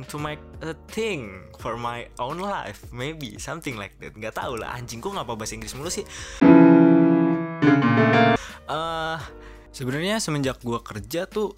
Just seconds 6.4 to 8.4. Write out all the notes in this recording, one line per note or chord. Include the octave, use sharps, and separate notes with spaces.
C#3 E3 F3 C#4 E4
D3
C#3
A#2
A3
A#3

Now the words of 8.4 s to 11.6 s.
Eh Sebenarnya semenjak gua kerja tuh